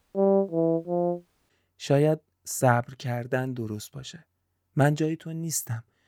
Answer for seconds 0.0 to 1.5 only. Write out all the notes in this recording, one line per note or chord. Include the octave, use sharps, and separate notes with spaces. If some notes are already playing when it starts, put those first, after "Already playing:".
G3
E3
F3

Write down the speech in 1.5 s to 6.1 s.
شاید صبر کردن درست باشه. من جای تو نیستم.